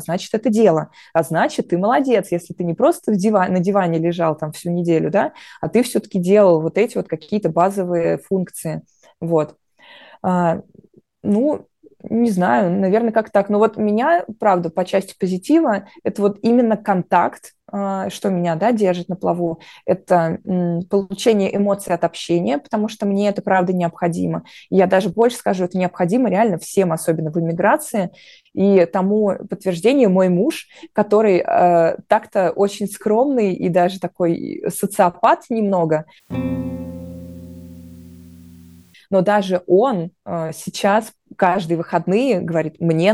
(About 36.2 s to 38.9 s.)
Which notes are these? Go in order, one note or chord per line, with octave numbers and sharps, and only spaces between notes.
F2 B2 C4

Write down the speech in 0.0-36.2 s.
значит, это дело. А значит, ты молодец, если ты не просто в диван, на диване лежал там всю неделю, да, а ты все-таки делал вот эти вот какие-то базовые функции. Вот. Ну, не знаю, наверное, как так. Но вот меня, правда, по части позитива, это вот именно контакт, а, что меня да, держит на плаву, это получение эмоций от общения, потому что мне это, правда, необходимо. я даже больше скажу, это необходимо реально всем, особенно в иммиграции. И тому подтверждение мой муж, который э, так-то очень скромный и даже такой социопат немного,